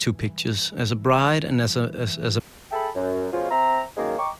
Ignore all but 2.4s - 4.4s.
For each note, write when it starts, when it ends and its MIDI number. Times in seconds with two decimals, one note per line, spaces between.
2.72 2.88 68
2.72 2.88 69
2.72 2.88 76
2.72 2.88 79
2.72 2.88 81
2.72 2.88 83
2.95 3.26 42
3.32 3.49 47
3.32 3.49 53
3.32 3.49 56
3.32 3.49 61
3.32 3.49 65
3.49 3.83 60
3.49 3.83 72
3.49 3.83 76
3.49 3.83 82
3.97 4.17 42
3.97 4.17 51
3.97 4.17 54
3.97 4.17 56
3.97 4.17 58
4.18 4.30 75
4.18 4.30 79
4.18 4.30 82
4.18 4.30 85
4.18 4.30 86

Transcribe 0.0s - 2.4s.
two pictures, as a bride and as a as, as a